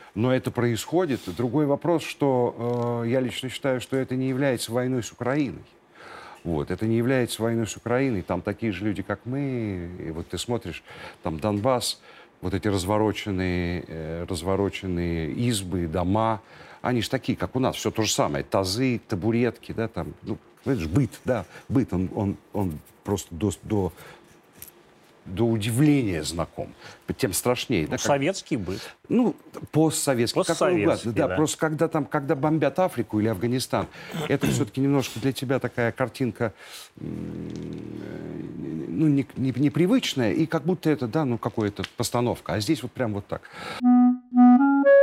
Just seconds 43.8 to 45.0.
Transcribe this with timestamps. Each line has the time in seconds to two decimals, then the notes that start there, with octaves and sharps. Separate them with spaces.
43.82 B3
44.34 B3
44.59 C#4
44.85 C#5